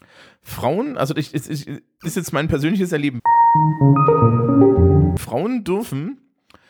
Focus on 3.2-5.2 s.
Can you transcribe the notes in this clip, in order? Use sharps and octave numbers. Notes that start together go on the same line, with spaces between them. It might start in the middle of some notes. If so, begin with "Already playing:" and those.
A#5
D#3
C#3
D#6
A#4
A#2
C#4
G4
F2
D3
F2